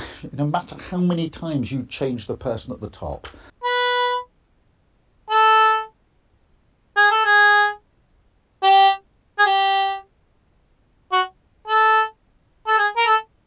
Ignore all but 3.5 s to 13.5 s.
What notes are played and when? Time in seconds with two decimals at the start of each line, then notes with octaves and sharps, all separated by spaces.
3.64 B4
5.30 A4
6.96 G#4
7.11 A4
7.25 G#4
8.63 G4
9.39 G#4
9.46 G4
11.12 F#4
11.67 A4
12.67 A4
12.78 G#4
12.97 A#4
13.06 A4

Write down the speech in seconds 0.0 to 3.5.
no matter how many times you change the person at the top,